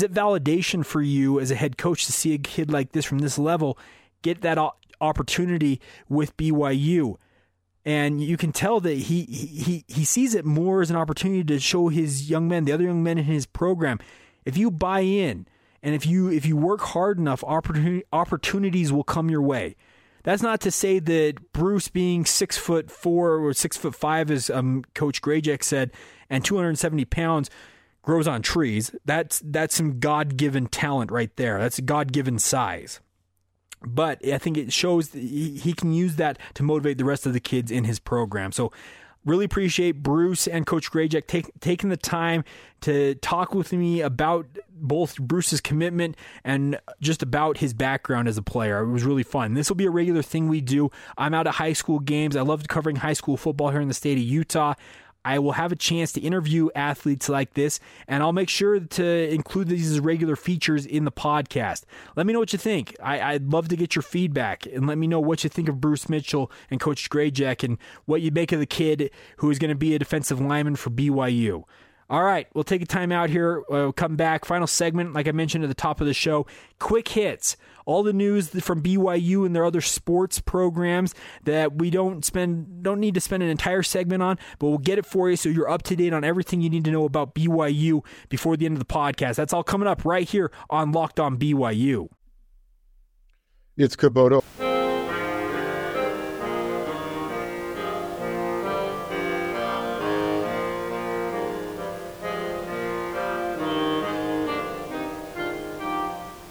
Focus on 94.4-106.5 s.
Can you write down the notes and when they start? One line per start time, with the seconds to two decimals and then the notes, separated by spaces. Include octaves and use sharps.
94.58 A#2 F3 G#3 C4
95.04 G#2 F3
95.49 G2 D3 F3
95.93 G2 D#3 G#3 C4
96.38 A#2 F3 G#3
96.83 G2 D#3
97.27 A#2 F3
97.73 G2 F3 G#3
98.17 A#2 F3
98.62 G2 D3 F3 G3
99.06 G2 F3
99.51 A#2 F3 G3
99.96 G#2 D#3
100.41 A#2 F3
100.87 A#2 F3
101.31 G#2 F3 G3 A#3
101.75 G2 F3 G3
102.20 G2 F3 G#3
102.65 A#2 F3
103.10 A#2 F3 G3
103.56 G2 D#3
104.00 G#2 D#3 G#3
104.45 G2 D3 F3 A#3 D4
104.89 G2 D#3 C4 D#4
105.34 G#2 D#3 D4 F4
105.79 G2 F3 D#4 G4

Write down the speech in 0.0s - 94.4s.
it validation for you as a head coach to see a kid like this from this level get that opportunity with BYU? And you can tell that he he he sees it more as an opportunity to show his young men, the other young men in his program, if you buy in and if you if you work hard enough, opportunity, opportunities will come your way. That's not to say that Bruce being six foot four or six foot five, as um, Coach Grajek said, and 270 pounds grows on trees. That's that's some God given talent right there. That's God given size. But I think it shows he, he can use that to motivate the rest of the kids in his program. So Really appreciate Bruce and Coach Grajek take, taking the time to talk with me about both Bruce's commitment and just about his background as a player. It was really fun. This will be a regular thing we do. I'm out at high school games. I love covering high school football here in the state of Utah. I will have a chance to interview athletes like this, and I'll make sure to include these as regular features in the podcast. Let me know what you think. I, would love to get your feedback and let me know what you think of Bruce Mitchell and Coach Grajek and what you make of the kid who is going to be a defensive lineman for BYU. All right, we'll take a time out here. We'll come back. Final segment, like I mentioned at the top of the show. Quick hits. All the news from BYU and their other sports programs that we don't spend don't need to spend an entire segment on, but we'll get it for you so you're up to date on everything you need to know about BYU before the end of the podcast. That's all coming up right here on Locked On BYU. It's Kubota